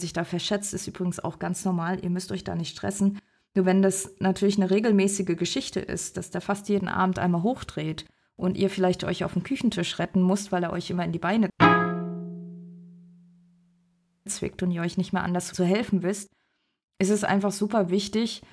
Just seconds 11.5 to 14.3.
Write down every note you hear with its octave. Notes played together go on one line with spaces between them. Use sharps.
F3 E4 G#4